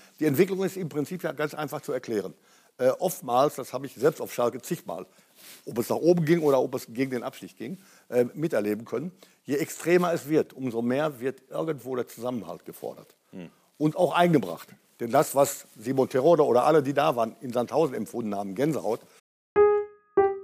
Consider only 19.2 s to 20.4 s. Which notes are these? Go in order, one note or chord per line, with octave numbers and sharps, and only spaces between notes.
G#4
G4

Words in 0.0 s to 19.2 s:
die Entwicklung ist im Prinzip ja ganz einfach zu erklären. Äh, oftmals, das habe ich selbst auf Schalke zigmal ob es nach oben ging oder ob es gegen den Abstieg ging, äh, miterleben können. Je extremer es wird, umso mehr wird irgendwo der Zusammenhalt gefordert hm. und auch eingebracht. Denn das, was Simon Terodde oder alle, die da waren, in Sandhausen empfunden haben, Gänsehaut,